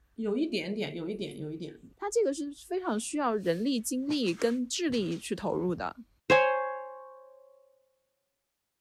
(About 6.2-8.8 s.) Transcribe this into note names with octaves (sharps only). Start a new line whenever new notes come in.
C5 C#5 G#5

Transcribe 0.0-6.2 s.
有一点点，有一点，有一点，它这个是非常需要人力、精力跟智力去投入的。